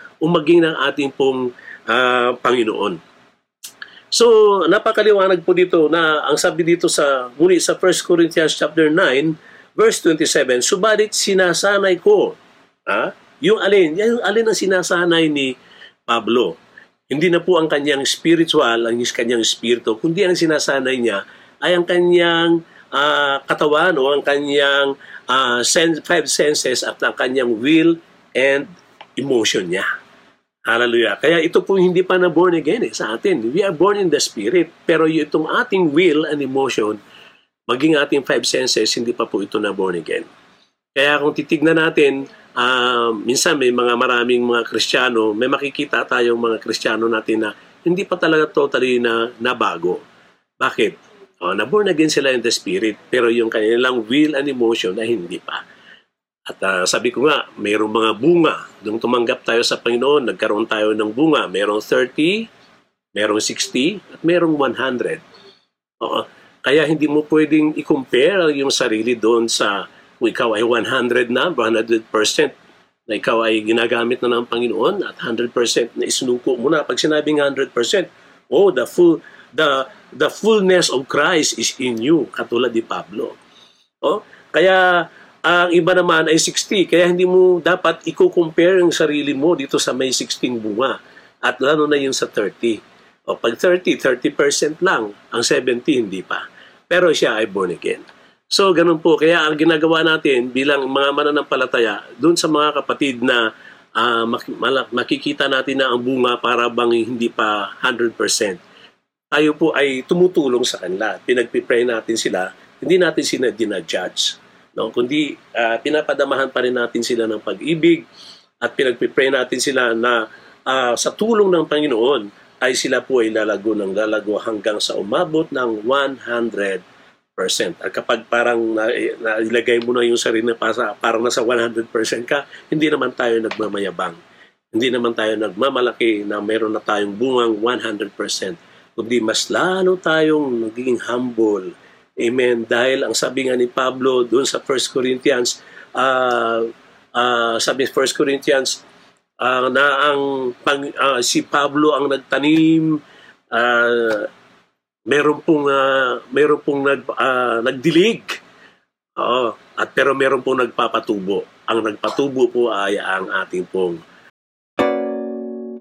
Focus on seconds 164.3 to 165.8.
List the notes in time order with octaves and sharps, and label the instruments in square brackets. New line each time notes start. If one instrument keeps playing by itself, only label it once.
[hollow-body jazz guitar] A#3 C#4 F#4 B4 D5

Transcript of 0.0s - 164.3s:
o maging ng ating pong uh, Panginoon. So, napakaliwanag po dito na ang sabi dito sa muli sa 1 Corinthians chapter 9 verse 27, subalit sinasanay ko, ha? Yung alin, yung alin ang sinasanay ni Pablo. Hindi na po ang kanyang spiritual, ang kanyang spirito, kundi ang sinasanay niya ay ang kanyang uh, katawan o ang kanyang uh, sense, five senses at ang kanyang will and emotion niya. Hallelujah. Kaya ito po hindi pa na born again eh, sa atin. We are born in the spirit. Pero itong ating will and emotion, maging ating five senses, hindi pa po ito na born again. Kaya kung titignan natin uh, minsan may mga maraming mga Kristiyano, may makikita tayong mga Kristiyano natin na hindi pa talaga totally na nabago. Bakit? Oh, na-born again sila in the spirit, pero yung kanilang will and emotion ay hindi pa. At uh, sabi ko nga, mayroong mga bunga. Nung tumanggap tayo sa Panginoon, nagkaroon tayo ng bunga. Mayroong 30, mayroong 60, at mayroong 100. Oo. Kaya hindi mo pwedeng i-compare yung sarili doon sa kung ikaw ay 100 na, 100% na ikaw ay ginagamit na ng Panginoon at 100% na isinuko mo na. Pag sinabing 100%, oh, the full the the fullness of Christ is in you, katulad ni Pablo. Oh, kaya ang iba naman ay 60, kaya hindi mo dapat i-compare yung sarili mo dito sa may 16 bunga at lalo na yung sa 30. O pag 30, 30% lang, ang 70 hindi pa. Pero siya ay born again. So, ganun po. Kaya ang ginagawa natin bilang mga mananampalataya, doon sa mga kapatid na uh, makikita natin na ang bunga para bang hindi pa 100%, tayo po ay tumutulong sa kanila. Pinagpipray natin sila, hindi natin sila dinajudge. No? Kundi uh, pinapadamahan pa rin natin sila ng pag-ibig at pinagpipray natin sila na uh, sa tulong ng Panginoon ay sila po ay lalago ng lalago hanggang sa umabot ng 100 at kapag parang nailagay mo na yung sarili na para, parang nasa 100% ka, hindi naman tayo nagmamayabang. Hindi naman tayo nagmamalaki na meron na tayong bungang 100%. Kundi mas lalo tayong naging humble. Amen. Dahil ang sabi nga ni Pablo doon sa 1 Corinthians, uh, uh, sabi 1 Corinthians, uh, na ang pang, uh, si Pablo ang nagtanim, uh, meron pong uh, meron pong nag uh, nagdilig. Oo, at pero meron pong nagpapatubo. Ang nagpatubo po ay ang ating pong